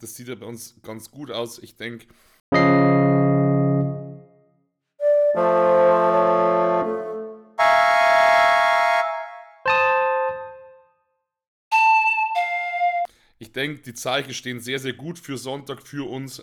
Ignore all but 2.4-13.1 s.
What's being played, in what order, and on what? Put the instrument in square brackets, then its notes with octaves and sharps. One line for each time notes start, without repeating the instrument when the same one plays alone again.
[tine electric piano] C#3 F3 D#5 C7
[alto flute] D5
[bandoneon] F3 A3 [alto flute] C5
[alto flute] C#5
A3
[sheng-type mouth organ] E5 F5 G#5 A#5 C#6
[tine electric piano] C5 A5 D#6
[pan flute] A5
F5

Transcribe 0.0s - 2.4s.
Das sieht ja bei uns ganz gut aus. Ich denke,